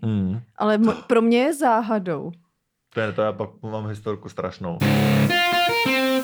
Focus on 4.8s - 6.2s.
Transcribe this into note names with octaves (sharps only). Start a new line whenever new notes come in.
C#2 G#2
F4
F4
A#4
C4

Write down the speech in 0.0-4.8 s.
Hmm. Ale mo- pro mě je záhadou. To je to, já pak mám historku strašnou.